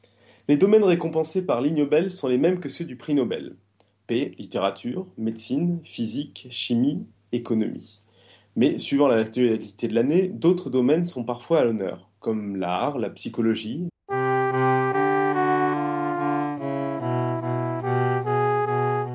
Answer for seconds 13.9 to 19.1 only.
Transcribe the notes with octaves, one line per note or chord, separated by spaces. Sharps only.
C3 G4
C3 G4
D3 G4
F#4
F4
D3
C#3 E4
B2 E4
B2 E4
B2 G4
B2 G#4
B2 G#4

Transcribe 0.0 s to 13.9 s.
Les domaines récompensés par l'Ignobel sont les mêmes que ceux du prix Nobel. P, littérature, médecine, physique, chimie, économie. Mais, suivant l'actualité de l'année, d'autres domaines sont parfois à l'honneur, comme l'art, la psychologie,